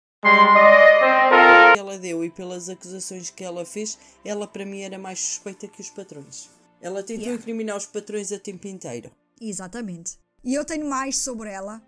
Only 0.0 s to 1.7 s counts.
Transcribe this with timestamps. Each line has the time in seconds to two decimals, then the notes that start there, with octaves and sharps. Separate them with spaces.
0.23 G3 G#3 C6
0.55 D5 D#5
1.01 C4
1.31 F4 A4 A#4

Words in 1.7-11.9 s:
ela deu e pelas acusações que ela fez, ela para mim era mais suspeita que os patrões. Ela tentou Yeah. incriminar os patrões a tempo inteiro. Exatamente. E eu tenho mais sobre ela,